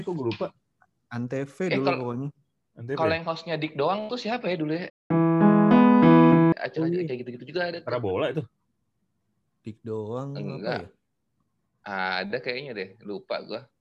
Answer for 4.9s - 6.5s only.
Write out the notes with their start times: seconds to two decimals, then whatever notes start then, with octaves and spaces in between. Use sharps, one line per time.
5.10 E3
5.41 G#3
5.71 B3
6.02 E3
6.32 E3